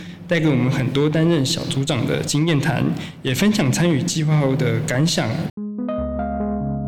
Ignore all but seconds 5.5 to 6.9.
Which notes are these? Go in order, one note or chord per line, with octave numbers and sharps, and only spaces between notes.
G#3
B3
D#5
C#2
G#3 F5
G#3
C#3